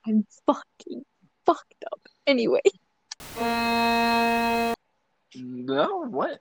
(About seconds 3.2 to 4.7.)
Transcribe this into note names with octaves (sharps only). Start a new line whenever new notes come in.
A#3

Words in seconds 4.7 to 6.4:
No, what?